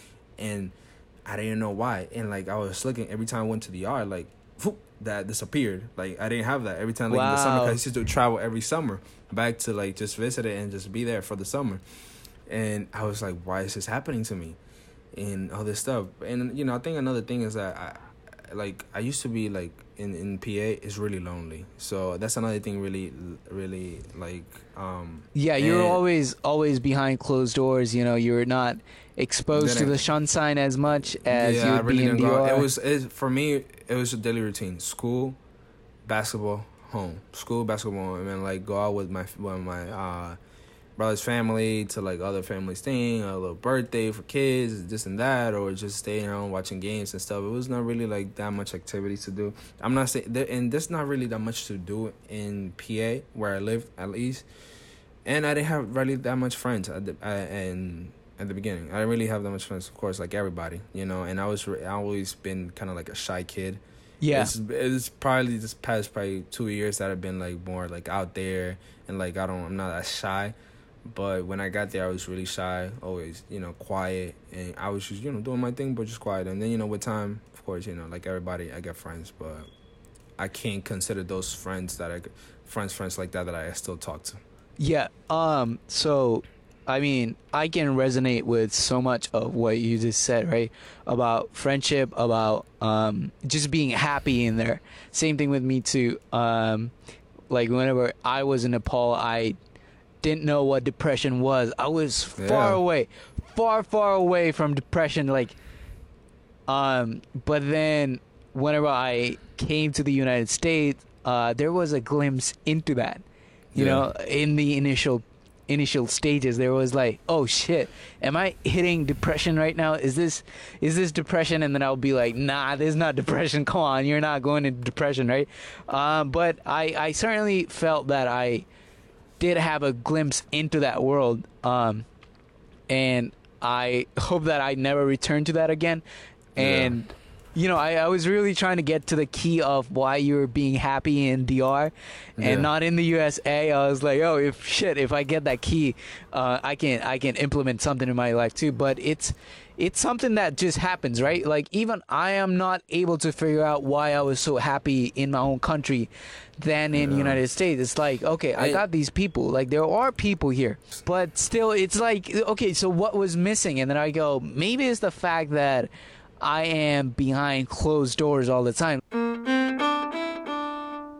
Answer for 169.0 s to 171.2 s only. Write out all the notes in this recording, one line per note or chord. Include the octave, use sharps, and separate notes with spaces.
A#3
C4
D4
E4
D4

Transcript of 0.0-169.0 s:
And I didn't know why. And like I was looking every time I went to the yard, like whoop, that disappeared. Like I didn't have that every time. Like in the summer, Wow. 'cause I used to travel every summer back to like just visit it and just be there for the summer. And I was like, why is this happening to me? And all this stuff. And you know, I think another thing is that I like I used to be like in in PA is really lonely. So that's another thing really really like um Yeah, you're always always behind closed doors. You know, you're not exposed to Didn't- the sunshine as much as you I would be in. DR. It was it, for me. It was a daily routine: school, basketball, home, school, basketball, and then like go out with my with my uh, brother's family to like other families' thing, a little birthday for kids, this and that, or just staying home watching games and stuff. It was not really like that much activity to do. I'm not saying, and there's not really that much to do in PA where I lived at least, and I didn't have really that much friends at the and at the beginning. I didn't really have that much friends, of course, like everybody, you know. And I was I always been kind of like a shy kid. yeah, It's, it's probably this past probably two years that I've been like more like out there and like I don't I'm not that shy. But when I got there, I was really shy, always you know quiet, and I was just you know doing my thing, but just quiet. And then you know with time, of course, you know like everybody, I get friends, but I can't consider those friends that I friends friends like that that I still talk to. yeah. Um. So, I mean, I can resonate with so much of what you just said, right? About friendship, about um, just being happy in there. Same thing with me too. Um, like whenever I was in Nepal, I didn't know what depression was. I was far Yeah. away, far, far away from depression. Like, um, but then whenever I came to the United States, uh, there was a glimpse into that. You Yeah. know, in the initial initial stages there was like oh shit am i hitting depression right now is this is this depression and then i'll be like nah this is not depression come on you're not going into depression right um, but i i certainly felt that i did have a glimpse into that world um, and i hope that i never return to that again. And you know I, I was really trying to get to the key of why you were being happy in dr and Yeah. not in the usa i was like oh if shit if i get that key uh, i can i can implement something in my life too. But it's it's something that just happens right? Like even i am not able to figure out why i was so happy in my own country than in Yeah. united states. It's like okay i I- got these people. Like there are people here. But still it's like okay so what was missing? And then i go maybe it's the fact that I am behind closed doors all the time.